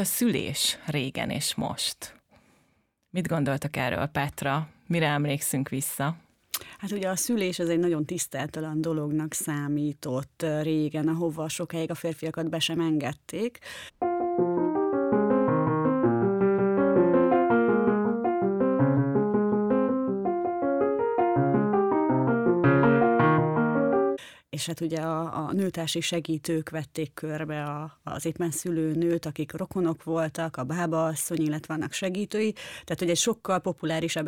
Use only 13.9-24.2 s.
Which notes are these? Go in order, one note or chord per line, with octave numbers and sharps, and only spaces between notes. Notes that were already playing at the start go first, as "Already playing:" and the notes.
F4
F4
F3
D#4
G4
C#4
G#3
C4
D#3
D#3
C4
A#2
G3
G3
G3
C#4
F3
C4
F4
A#3
G#3
G#3
A#3
F4
G3
C4
C#3
C#3
G#3
G#3
G#3
C4
C4
G3
F4
F4
C#4
G#4
A#4
F4
C#3
G#3
G4
D#4
C3
A#3
F3
C#3
A#3
F4
D#3
D#3
A#3
C#4
G4